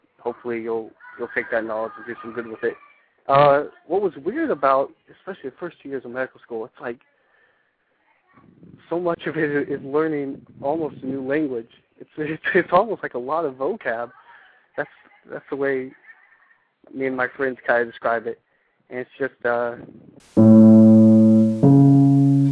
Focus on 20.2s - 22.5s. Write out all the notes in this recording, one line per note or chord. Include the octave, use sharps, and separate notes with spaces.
A2
C#3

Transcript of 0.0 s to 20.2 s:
hopefully you'll you'll take that knowledge and do some good with it. Uh, what was weird about, especially the first two years of medical school, it's like so much of it is learning almost a new language. It's it's, it's almost like a lot of vocab. That's that's the way me and my friends kind of describe it. And it's just uh,